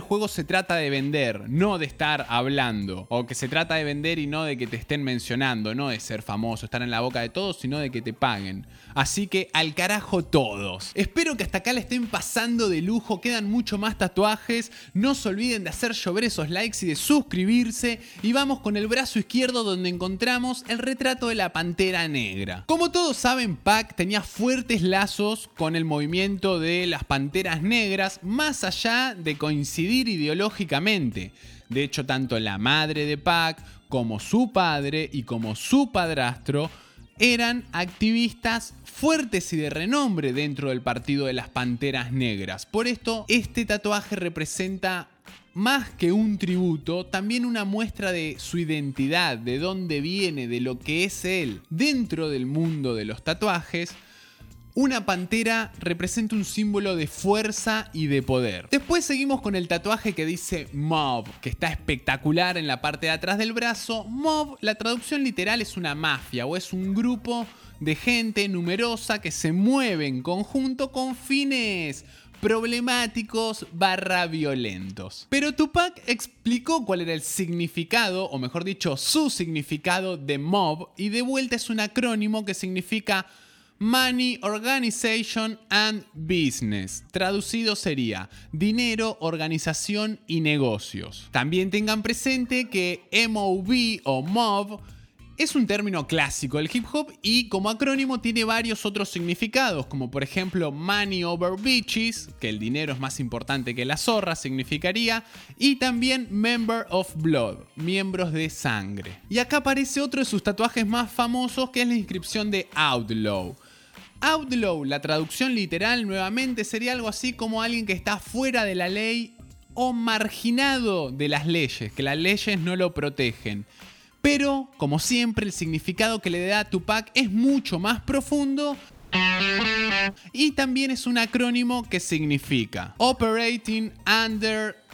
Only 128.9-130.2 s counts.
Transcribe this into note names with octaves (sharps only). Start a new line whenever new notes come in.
F#3
G3
A#3
A3
G3